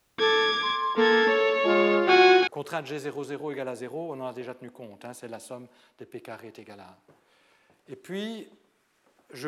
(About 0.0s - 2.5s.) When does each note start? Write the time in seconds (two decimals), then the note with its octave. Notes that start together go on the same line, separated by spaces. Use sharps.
0.19 A4 D6 G#6
0.63 C6
0.96 A#3 A4 G#6
1.29 C#5
1.65 G#3 F4
2.08 F#4 F#5 G#5